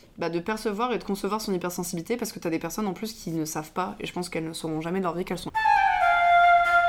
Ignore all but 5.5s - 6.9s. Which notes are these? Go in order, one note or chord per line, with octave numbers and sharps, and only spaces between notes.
A5
G#5
G5
F#5
F5
F5